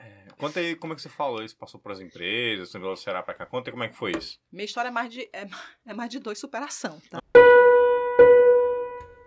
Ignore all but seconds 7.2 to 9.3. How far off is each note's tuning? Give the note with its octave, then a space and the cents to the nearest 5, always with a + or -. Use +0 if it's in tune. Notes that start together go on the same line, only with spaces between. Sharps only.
B4 -20
B4 -15